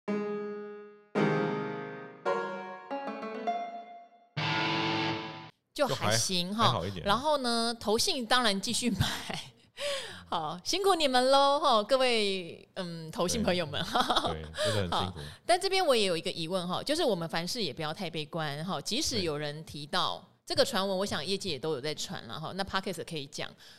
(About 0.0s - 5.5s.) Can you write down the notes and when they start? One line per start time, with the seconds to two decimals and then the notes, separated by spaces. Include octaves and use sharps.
0.08 G#3
1.15 C3 D#3 F3 G3 G#3 A#3
2.25 F#4 A#4 C#5 A#5 C6
2.91 C#4
3.07 A3
3.22 A3
3.35 B3
3.47 F5
4.38 D#2 A2